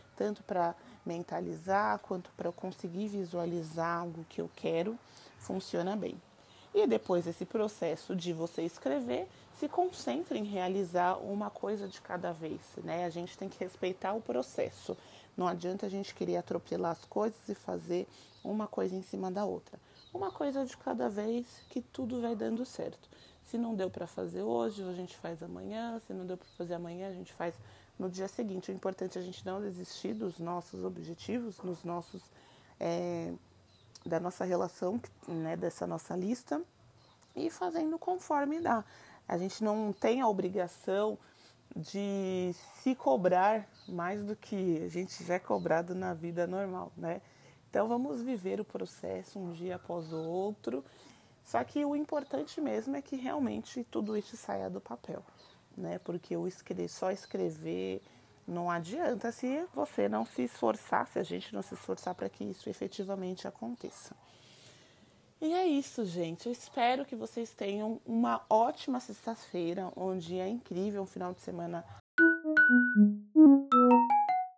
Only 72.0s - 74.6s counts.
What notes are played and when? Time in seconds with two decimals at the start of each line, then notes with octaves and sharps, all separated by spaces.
72.18 E4 F#6
72.44 D#4
72.57 F#6
72.69 B3
72.95 G#3
73.35 D#4
73.46 C#4
73.71 B3 E6
73.91 A#5
74.10 G#5
74.29 F#5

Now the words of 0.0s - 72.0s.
tanto para mentalizar quanto para eu conseguir visualizar algo que eu quero funciona bem. E depois desse processo de você escrever, se concentre em realizar uma coisa de cada vez, né? A gente tem que respeitar o processo. Não adianta a gente querer atropelar as coisas e fazer uma coisa em cima da outra. Uma coisa de cada vez que tudo vai dando certo. Se não deu para fazer hoje, a gente faz amanhã. Se não deu para fazer amanhã, a gente faz no dia seguinte. O importante é a gente não desistir dos nossos objetivos, nos nossos é, da nossa relação, né, dessa nossa lista, e fazendo conforme dá. A gente não tem a obrigação de se cobrar mais do que a gente já é cobrado na vida normal, né? Então vamos viver o processo um dia após o outro, Só que o importante mesmo é que realmente tudo isso saia do papel, né? Porque o escrever, só escrever não adianta se você não se esforçar, se a gente não se esforçar para que isso efetivamente aconteça. E é isso, gente. Eu espero que vocês tenham uma ótima sexta-feira, um dia incrível, um final de semana